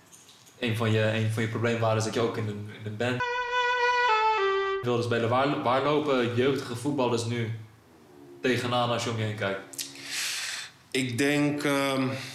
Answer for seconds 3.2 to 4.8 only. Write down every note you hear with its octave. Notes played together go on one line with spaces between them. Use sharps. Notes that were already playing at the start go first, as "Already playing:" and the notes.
Already playing: B4
B4
B4
A4
G4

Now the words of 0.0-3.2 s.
Een van je, een van je problemen waren dat je ook in een, in band